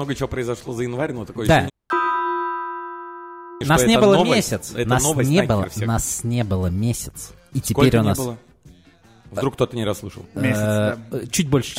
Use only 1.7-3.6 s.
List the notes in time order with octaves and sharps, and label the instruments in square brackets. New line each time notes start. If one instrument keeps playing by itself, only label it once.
[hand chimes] F4 B5 D#6 E6 G6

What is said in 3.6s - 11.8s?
нас не было месяц. Это Нас не было, всех. нас не было месяц. И Сколько теперь у не нас... было? Вдруг кто-то не расслышал. Месяц, э, да. Чуть больше